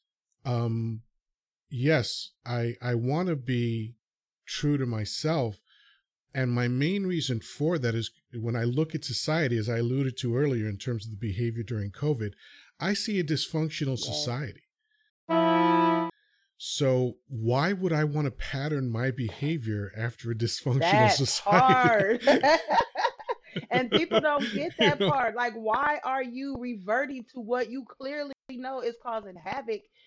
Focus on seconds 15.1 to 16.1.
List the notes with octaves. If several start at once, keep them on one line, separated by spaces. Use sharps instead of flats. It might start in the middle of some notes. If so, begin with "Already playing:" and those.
F3 E4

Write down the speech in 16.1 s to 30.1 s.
So why would I want to pattern my behavior after a dysfunctional That's society? Hard. and people don't get that you know? part. Like, why are you reverting to what you clearly know is causing havoc